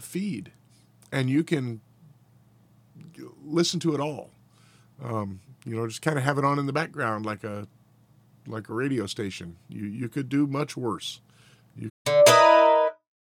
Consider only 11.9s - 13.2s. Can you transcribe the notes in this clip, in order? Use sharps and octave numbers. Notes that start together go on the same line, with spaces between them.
D3
E4 A#4 B4 D#5